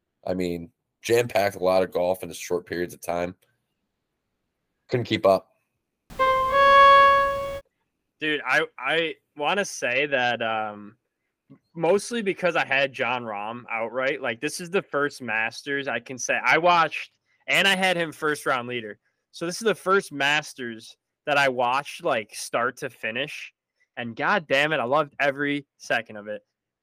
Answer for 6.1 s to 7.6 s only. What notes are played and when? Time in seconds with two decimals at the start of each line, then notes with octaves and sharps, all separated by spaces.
6.19 C5
6.51 C#5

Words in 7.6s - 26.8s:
Dude, I I want to say that um mostly because I had Jon Rahm outright. Like this is the first Masters I can say I watched and I had him first round leader. So this is the first Masters that I watched like start to finish and god damn it, I loved every second of it.